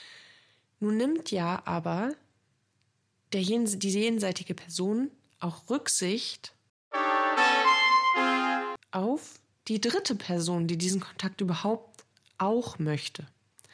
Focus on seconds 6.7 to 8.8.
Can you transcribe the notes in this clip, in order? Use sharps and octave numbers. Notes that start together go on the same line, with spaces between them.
D4 D#4 G4 A4 C#5 D5
B3 C#4 A4
C6
C4 F4 G#4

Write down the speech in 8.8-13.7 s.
auf die dritte Person, die diesen Kontakt überhaupt auch möchte